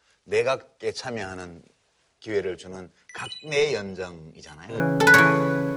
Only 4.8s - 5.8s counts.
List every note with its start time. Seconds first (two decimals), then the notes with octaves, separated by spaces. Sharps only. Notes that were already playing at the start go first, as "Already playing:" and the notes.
Already playing: C#3 E3
5.00 A4
5.07 B4
5.14 C#3 E3 C#5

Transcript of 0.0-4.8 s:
내각에 참여하는 기회를 주는 각내 연정이잖아요.